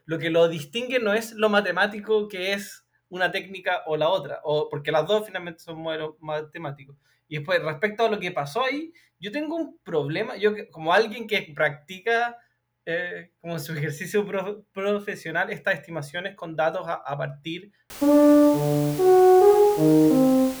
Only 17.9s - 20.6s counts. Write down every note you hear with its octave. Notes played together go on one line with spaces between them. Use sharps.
D4
D3
F#4
G#4
D#3
C4